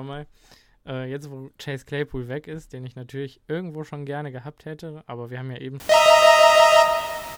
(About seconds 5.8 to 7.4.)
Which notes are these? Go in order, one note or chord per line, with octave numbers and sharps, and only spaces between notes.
D#5 E5 A#5